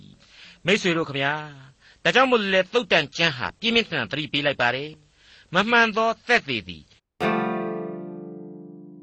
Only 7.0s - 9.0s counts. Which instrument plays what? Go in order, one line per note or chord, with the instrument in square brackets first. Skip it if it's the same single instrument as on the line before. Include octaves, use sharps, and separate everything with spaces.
[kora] D3 F3 G3 A3